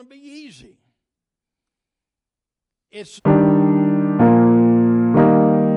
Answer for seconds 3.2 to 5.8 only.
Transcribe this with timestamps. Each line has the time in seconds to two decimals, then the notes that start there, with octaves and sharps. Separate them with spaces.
3.25 D#3 G3 D4
4.19 A#2 F3 A#3
5.14 D#3 G3 A#3 D#4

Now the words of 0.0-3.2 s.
be easy. It's